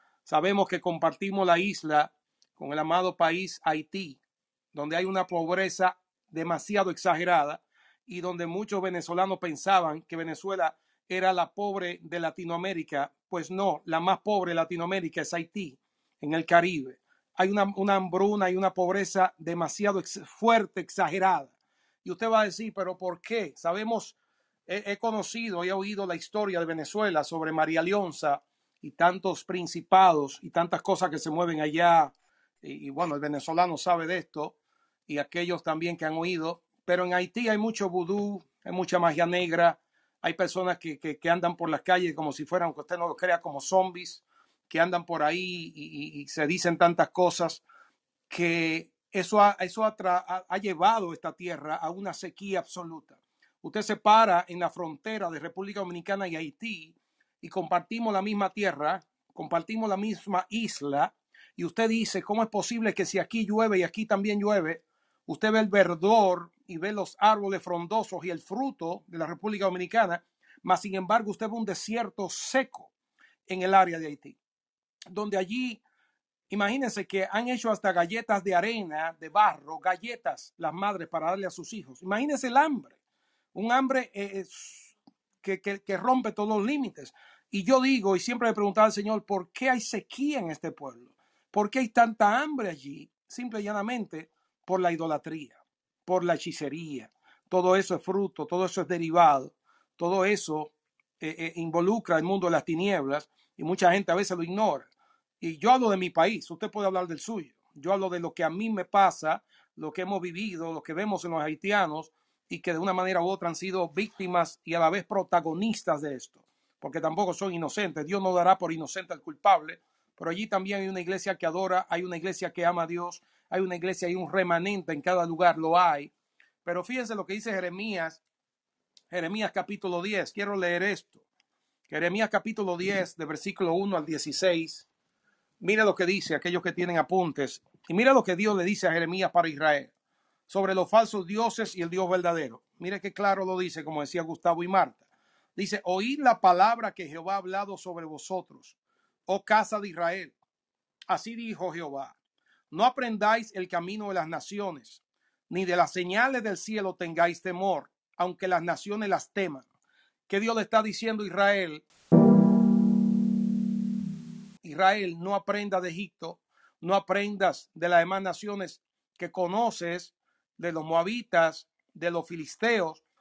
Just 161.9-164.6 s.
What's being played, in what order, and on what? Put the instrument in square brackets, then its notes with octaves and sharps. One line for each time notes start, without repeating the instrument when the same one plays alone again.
[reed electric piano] E3 G3 A#3